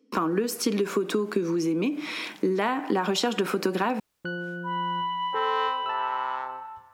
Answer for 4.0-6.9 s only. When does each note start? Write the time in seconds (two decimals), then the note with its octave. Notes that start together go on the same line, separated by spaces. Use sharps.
4.25 F3 F#6
4.64 B5
5.34 C4 A4
5.86 C3 A5 E6